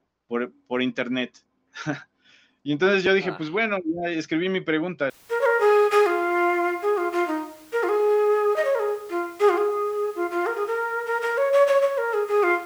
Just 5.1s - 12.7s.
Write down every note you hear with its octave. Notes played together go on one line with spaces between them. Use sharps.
A#4
C#5
A#4
G#4
G#4
F4
G#4
F4
F4
D#4
A#4
F4
G#4
D#5
C#5
A#4
G#4
F4
G#4
F4
G#4
F4
F4
A#4
G#4
A#4
A#4
A#4
C#5
C#5
C#5
C#5
A#4
G#4
G#4
F4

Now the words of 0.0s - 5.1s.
Por, por internet. y entonces yo dije, ah. pues bueno, ya escribí mi pregunta.